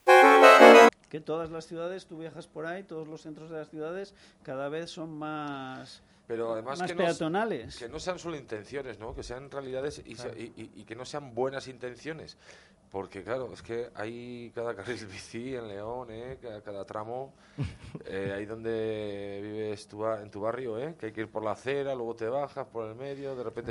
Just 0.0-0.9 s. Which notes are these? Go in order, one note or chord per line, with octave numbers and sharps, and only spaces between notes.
F#4 C5 G5 G#5
C#4 A4
C5 D#5 E5 F#5 E6
A#3 D4 F#4 C5 F#5 G#5
A#3 B5 D#6 E6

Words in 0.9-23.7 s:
Que todas las ciudades, tú viajas por ahí, todos los centros de las ciudades cada vez son más, Pero además más que no, peatonales. que no sean solo intenciones, ¿no? Que sean realidades y, se- y- y- y que no sean buenas intenciones. Porque claro, es que hay cada carril bici en León, ¿eh? cada, cada tramo, eh, ahí donde vives tú en tu barrio, ¿eh? que hay que ir por la acera, luego te bajas por el medio, de repente